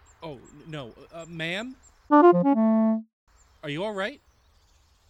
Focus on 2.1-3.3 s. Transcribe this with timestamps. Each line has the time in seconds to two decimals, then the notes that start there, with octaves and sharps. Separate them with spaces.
2.12 D4
2.22 F4
2.33 F3
2.44 C#4
2.54 A3